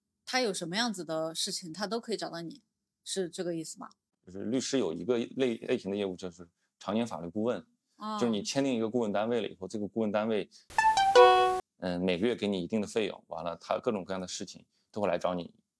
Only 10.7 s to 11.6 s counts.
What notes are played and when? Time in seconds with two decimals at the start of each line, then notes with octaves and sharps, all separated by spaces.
10.78 A5
10.97 G5
11.15 F#4 B4